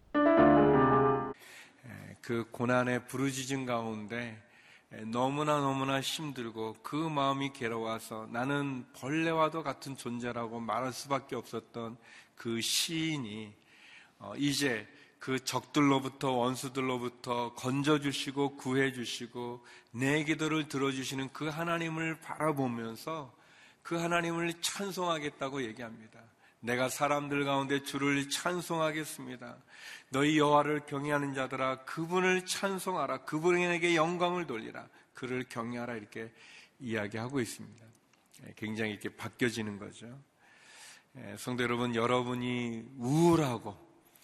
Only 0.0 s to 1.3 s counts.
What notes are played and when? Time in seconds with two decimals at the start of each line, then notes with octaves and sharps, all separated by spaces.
0.15 D4
0.26 E4
0.37 D2 D4 F4
0.56 G#3
0.73 C3
0.91 G#3